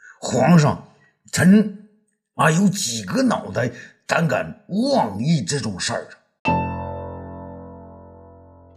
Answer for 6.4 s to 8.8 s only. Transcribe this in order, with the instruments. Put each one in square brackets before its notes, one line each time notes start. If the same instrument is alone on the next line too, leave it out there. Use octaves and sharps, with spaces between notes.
[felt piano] F1 A5 E7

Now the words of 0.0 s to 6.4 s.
皇上，臣啊，有几个脑袋胆敢妄议这种事儿啊？